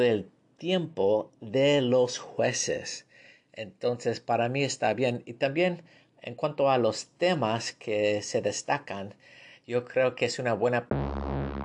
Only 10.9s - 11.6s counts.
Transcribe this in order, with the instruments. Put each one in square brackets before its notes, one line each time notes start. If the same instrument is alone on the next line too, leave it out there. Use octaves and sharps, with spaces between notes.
[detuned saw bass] C#2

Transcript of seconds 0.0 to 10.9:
del tiempo de los jueces. Entonces, para mí está bien. Y también en cuanto a los temas que se destacan, yo creo que es una buena